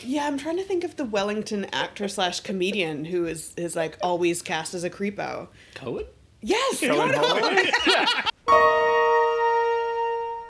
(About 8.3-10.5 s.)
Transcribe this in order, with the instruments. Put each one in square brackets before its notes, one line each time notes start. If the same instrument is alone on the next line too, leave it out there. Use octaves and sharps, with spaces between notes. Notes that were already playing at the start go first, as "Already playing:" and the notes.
[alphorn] A#4 [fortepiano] D#5 C#6 [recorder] A#5